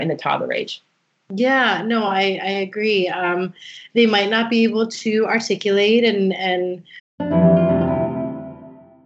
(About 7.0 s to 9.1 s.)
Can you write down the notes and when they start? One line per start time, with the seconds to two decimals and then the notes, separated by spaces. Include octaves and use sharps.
7.20 D4
7.31 F2 E3 G3 E4
7.43 G4
7.56 F4
7.68 D2 C3 G3 D4
7.81 F4
7.87 E4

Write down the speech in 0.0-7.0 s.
know in the toddler age. Yeah, no, I, I agree. Um, they might not be able to articulate and, and